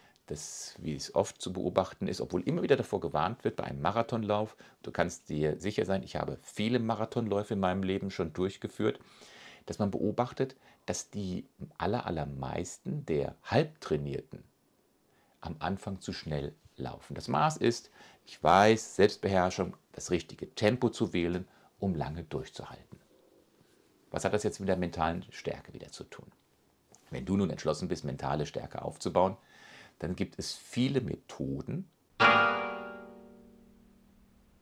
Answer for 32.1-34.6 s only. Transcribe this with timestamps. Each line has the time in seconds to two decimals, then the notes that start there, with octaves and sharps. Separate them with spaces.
32.20 G3 A#3 B3 F#4 G#4 A#4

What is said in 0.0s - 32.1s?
das, wie es oft zu beobachten ist, obwohl immer wieder davor gewarnt wird bei einem Marathonlauf. Du kannst dir sicher sein, ich habe viele Marathonläufe in meinem Leben schon durchgeführt, dass man beobachtet, dass die aller, allermeisten der Halbtrainierten am Anfang zu schnell laufen. Das Maß ist, ich weiß, Selbstbeherrschung, das richtige Tempo zu wählen, um lange durchzuhalten. Was hat das jetzt mit der mentalen Stärke wieder zu tun? Wenn du nun entschlossen bist, mentale Stärke aufzubauen, dann gibt es viele Methoden